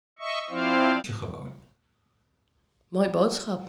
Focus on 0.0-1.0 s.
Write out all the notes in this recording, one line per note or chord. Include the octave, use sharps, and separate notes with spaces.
D#5 E5 C#6
F3 C4 E4 C5 D5 F5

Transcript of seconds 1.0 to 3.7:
je gewoon. Mooi boodschap.